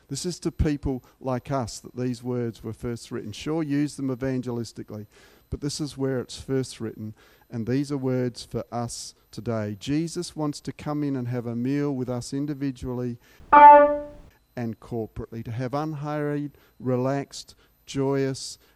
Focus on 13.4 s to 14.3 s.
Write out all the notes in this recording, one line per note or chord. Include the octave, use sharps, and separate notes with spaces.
D4